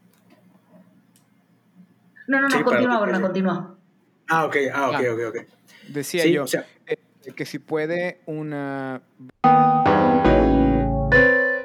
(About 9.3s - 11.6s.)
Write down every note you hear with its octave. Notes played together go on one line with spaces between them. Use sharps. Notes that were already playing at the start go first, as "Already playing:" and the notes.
D#3 A#3 B3 G5 D#6
E2 G2 B3 C4 D#4 B4
A1 C#3 F#3 A#3 C#4 D#4 E4 B4
C4 B4 C#5 A6